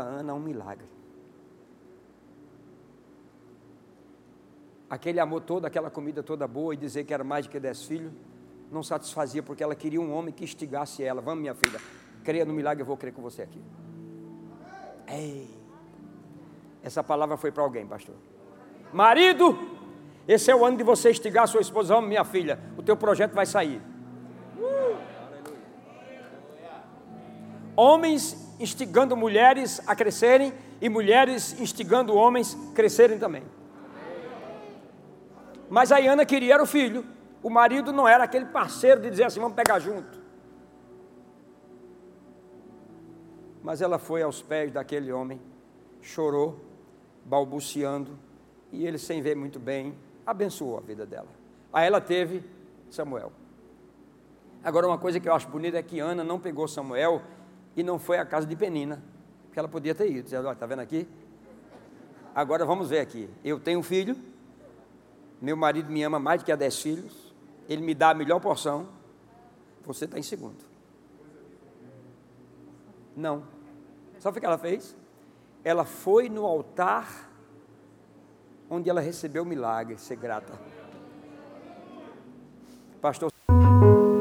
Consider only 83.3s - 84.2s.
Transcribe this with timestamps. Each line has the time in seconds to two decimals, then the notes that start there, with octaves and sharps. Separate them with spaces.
83.49 F2 B3
83.64 G2 B3
83.81 G#2 G#3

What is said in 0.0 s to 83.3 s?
Ana a um milagre. Aquele amor todo, aquela comida toda boa e dizer que era mais do que dez filhos, não satisfazia porque ela queria um homem que instigasse ela. Vamos, minha filha, creia no milagre, eu vou crer com você aqui. Ei, essa palavra foi para alguém, pastor. Marido, esse é o ano de você instigar sua esposa, vamos, minha filha, o teu projeto vai sair. Uh! Homens instigando mulheres a crescerem e mulheres instigando homens a crescerem também. Mas a Ana queria era o filho. O marido não era aquele parceiro de dizer assim, vamos pegar junto. Mas ela foi aos pés daquele homem, chorou, balbuciando, e ele, sem ver muito bem, abençoou a vida dela. Aí ela teve Samuel. Agora, uma coisa que eu acho bonita é que Ana não pegou Samuel e não foi à casa de Penina, porque ela podia ter ido. Está vendo aqui? Agora vamos ver aqui. Eu tenho um filho, meu marido me ama mais do que a dez filhos, ele me dá a melhor porção, você está em segundo. Não. Sabe o que ela fez? Ela foi no altar onde ela recebeu o milagre, ser grata. Pastor,